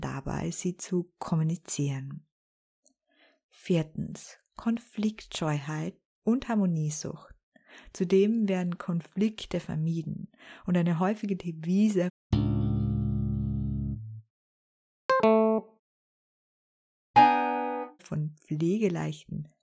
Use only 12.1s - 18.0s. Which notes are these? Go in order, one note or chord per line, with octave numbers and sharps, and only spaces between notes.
C#2 A2 D4
C5
A3
B3 D4 G5 G#5 A#5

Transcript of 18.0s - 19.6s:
von pflegeleichten